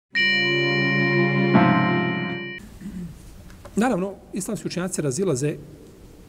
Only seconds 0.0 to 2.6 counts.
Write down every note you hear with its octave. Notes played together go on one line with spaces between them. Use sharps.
C#3 G3 F4 A#6 D7 F#7
G#2 C3 F3